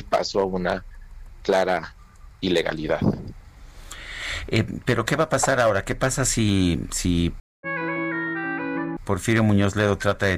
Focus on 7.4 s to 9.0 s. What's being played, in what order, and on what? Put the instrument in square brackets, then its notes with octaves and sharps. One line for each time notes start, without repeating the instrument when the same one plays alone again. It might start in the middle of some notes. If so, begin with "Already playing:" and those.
[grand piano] E3 [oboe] C#5
[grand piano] E4 [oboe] B4
[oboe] C#5
[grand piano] E4
[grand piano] E4 [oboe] A#4
[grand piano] E4
[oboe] G4
[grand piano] C#4
[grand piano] C#4 [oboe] B4
[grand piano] E3 [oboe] D5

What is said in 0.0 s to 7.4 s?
paso a una clara ilegalidad. Eh, pero ¿qué va a pasar ahora? ¿Qué pasa si, si